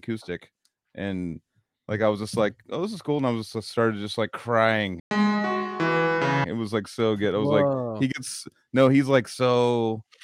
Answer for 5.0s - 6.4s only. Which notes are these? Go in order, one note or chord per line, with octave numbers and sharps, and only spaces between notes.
G#3
F#4
E3
C#3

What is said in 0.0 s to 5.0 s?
acoustic, and like I was just like, oh, this is cool, and I was just started just like crying.